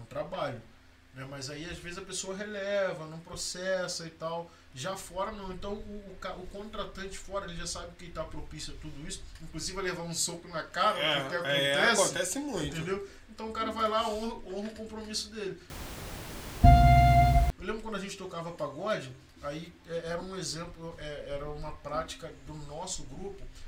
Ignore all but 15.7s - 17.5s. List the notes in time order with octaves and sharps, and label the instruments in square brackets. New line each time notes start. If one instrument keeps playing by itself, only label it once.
[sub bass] F#1 [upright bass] B1 D3 [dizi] F5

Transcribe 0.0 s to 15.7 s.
um trabalho. Né? Mas aí às vezes a pessoa releva, não processa e tal. Já fora não. Então o, o, o contratante fora ele já sabe que está propício a tudo isso. Inclusive vai levar um soco na cara, É, é, acontece. acontece muito. Entendeu? Então o cara vai lá, honra, honra o compromisso dele.